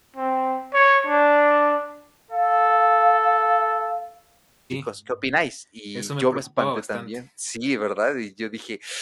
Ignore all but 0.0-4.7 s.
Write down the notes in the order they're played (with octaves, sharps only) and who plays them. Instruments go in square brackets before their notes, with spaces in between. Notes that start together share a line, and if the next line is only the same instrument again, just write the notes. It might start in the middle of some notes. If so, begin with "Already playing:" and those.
[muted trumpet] C4
C#5
D4
[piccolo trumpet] A4 [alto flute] F5